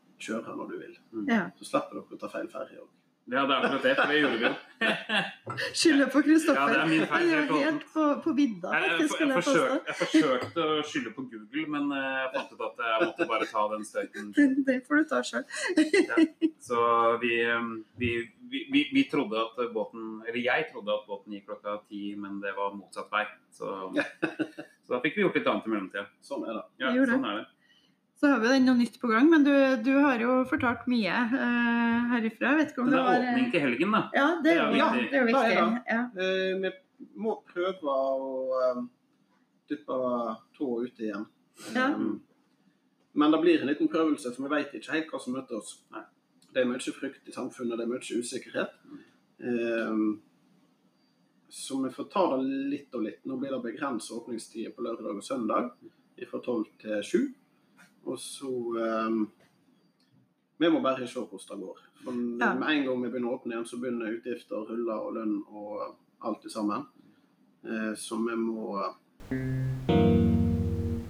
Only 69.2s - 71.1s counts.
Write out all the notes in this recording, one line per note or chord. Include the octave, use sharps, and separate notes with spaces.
C3
E2 G2 E3 F#3 A#3